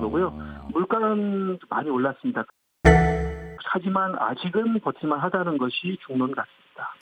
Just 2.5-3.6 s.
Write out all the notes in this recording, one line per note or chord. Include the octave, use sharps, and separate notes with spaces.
C#2 E3 A4 F#5 B6